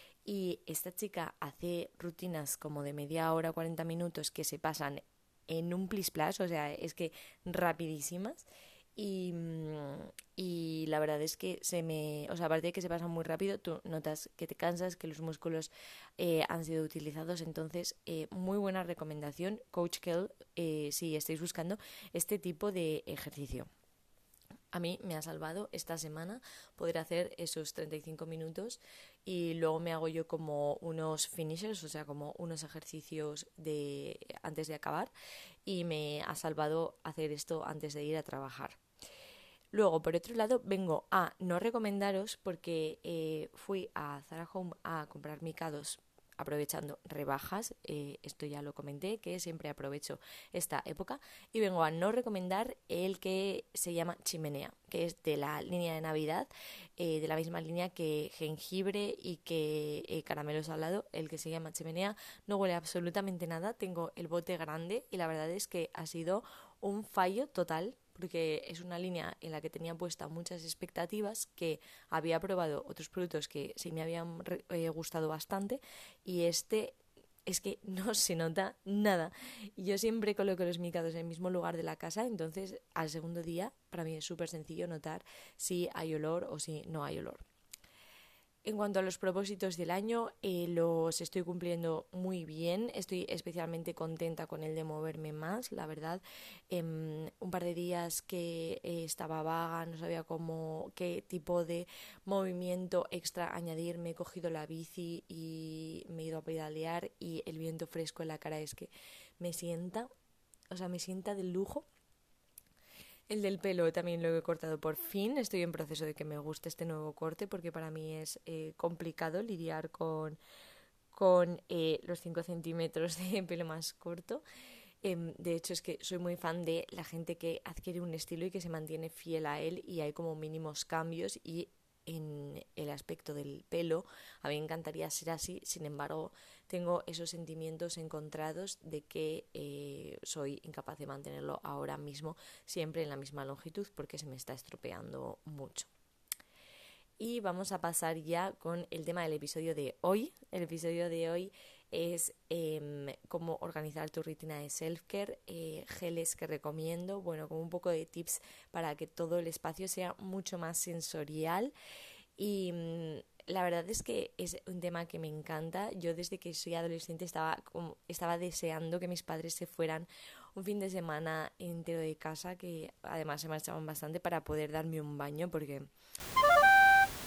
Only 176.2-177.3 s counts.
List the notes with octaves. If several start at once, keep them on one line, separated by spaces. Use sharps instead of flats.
C6
D5
F5
D5
G5